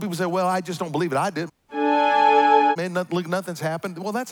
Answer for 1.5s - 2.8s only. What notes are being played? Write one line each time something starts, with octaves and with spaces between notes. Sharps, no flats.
D4 A4 G#5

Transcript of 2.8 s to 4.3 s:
man, look, nothing's happened. Well, that's